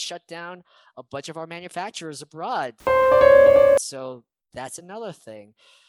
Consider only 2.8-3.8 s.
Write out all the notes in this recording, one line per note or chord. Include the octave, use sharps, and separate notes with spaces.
C5
D5
C#5
C#5
D5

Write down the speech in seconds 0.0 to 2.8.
shut down a bunch of our manufacturers abroad.